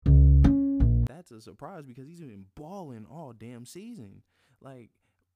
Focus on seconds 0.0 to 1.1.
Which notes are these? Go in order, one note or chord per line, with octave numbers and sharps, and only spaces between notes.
C#2
C#4
A#1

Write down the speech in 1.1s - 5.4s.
that's a surprise because he's been balling all damn season. Like,